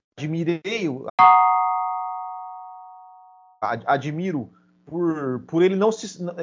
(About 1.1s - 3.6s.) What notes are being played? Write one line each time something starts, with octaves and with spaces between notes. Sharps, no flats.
F#5 A#5 C#6 D#6 C7